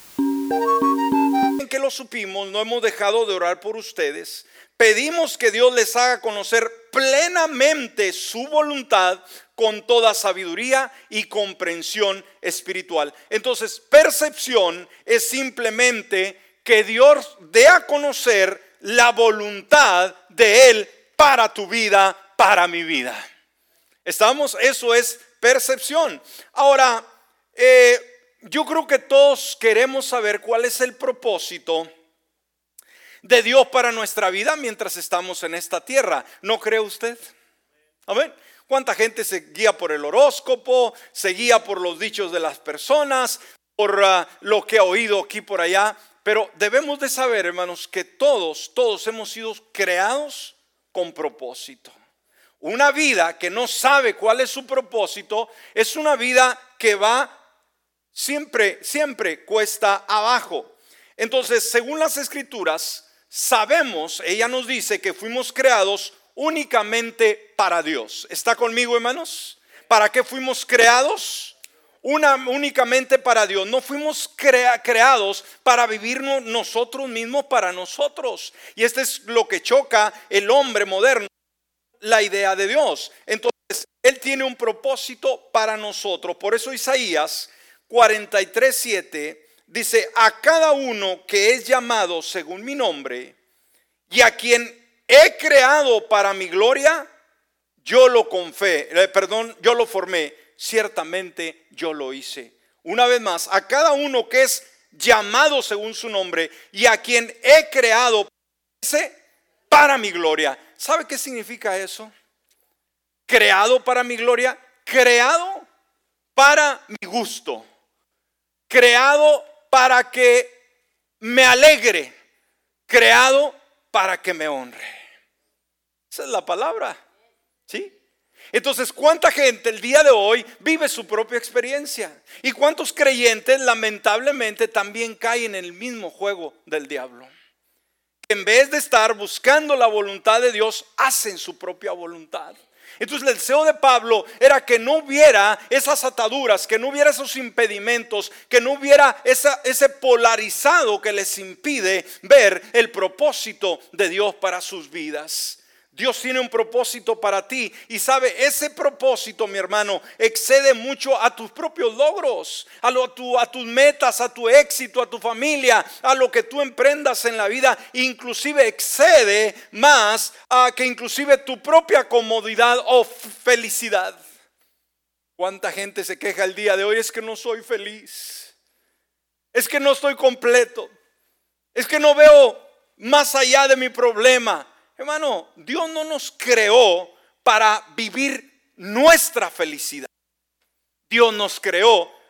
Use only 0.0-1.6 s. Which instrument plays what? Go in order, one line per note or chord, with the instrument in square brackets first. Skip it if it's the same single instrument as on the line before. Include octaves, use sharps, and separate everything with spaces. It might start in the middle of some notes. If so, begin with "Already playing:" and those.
[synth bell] C#4
[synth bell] A#4 [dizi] G5
[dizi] A#5
C#6
[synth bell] C#4 [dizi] C#6
[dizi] A#5
[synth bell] C#4 [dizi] A5
[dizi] G5
[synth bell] C#4